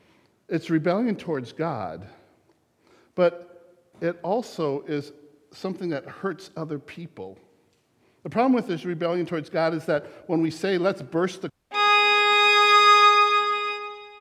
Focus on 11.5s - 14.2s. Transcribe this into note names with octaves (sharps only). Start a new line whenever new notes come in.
G#4 D#6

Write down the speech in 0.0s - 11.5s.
it's rebellion towards God, but it also is something that hurts other people The problem with this rebellion towards God is that when we say, let's burst the